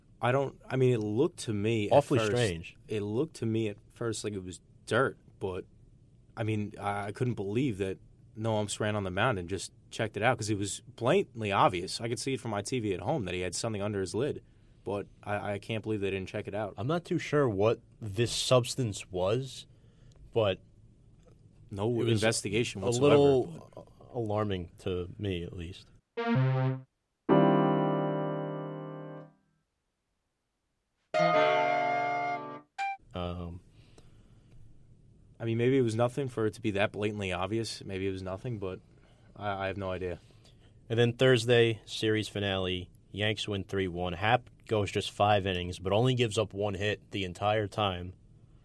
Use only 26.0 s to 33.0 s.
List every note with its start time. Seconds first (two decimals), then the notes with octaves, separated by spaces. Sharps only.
26.17 A#3
26.35 C3
27.29 D#3 G3 C4 D4 E4 F4
31.14 E3 D#5 F5
31.33 B2 D3 A3
32.79 G5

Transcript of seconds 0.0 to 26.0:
I don't. I mean, it looked to me Awfully first- strange. It looked to me at first like it was dirt, but I mean, I, couldn't believe that no umps ran on the mound and just checked it out because it was blatantly obvious. I could see it from my TV at home that he had something under his lid, but I, I can't believe they didn't check it out. I'm not too sure what this substance was, but No investigation a whatsoever. little alarming to me, at least.